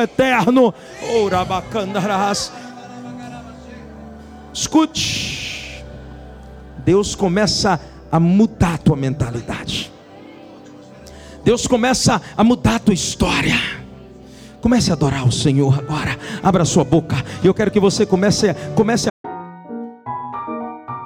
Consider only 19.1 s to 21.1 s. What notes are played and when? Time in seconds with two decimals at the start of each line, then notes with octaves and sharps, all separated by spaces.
19.24 F3 F#5 A#5
19.64 A#3 D4
20.06 B2 G#5 B5
20.33 A#5 D6
20.47 A#3 D#4
20.60 F#5 A#5
20.88 B2 A#5 D6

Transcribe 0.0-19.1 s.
eterno. Urabacandarás. Escute. Deus começa a mudar a tua mentalidade. Deus começa a mudar a tua história. Comece a adorar o Senhor agora. Abra sua boca. Eu quero que você comece, comece